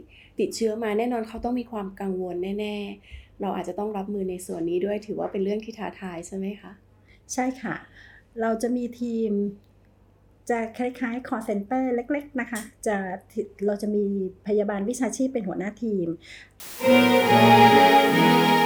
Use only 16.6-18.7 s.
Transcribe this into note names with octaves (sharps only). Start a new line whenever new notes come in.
A2 F#3 B3 A#4 C5
A#2 F#3 A3 G#4 A#4
F#3 A3 C#4
E3 G#3 B3 G#4 A#4